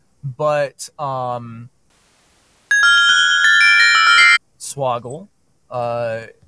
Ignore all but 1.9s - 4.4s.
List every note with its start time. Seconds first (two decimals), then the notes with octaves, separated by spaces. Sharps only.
2.71 G#6
2.83 F6
2.98 G7
3.09 F#6
3.44 A6
3.61 D7
3.80 A#6
3.95 E6
4.07 F6
4.18 C7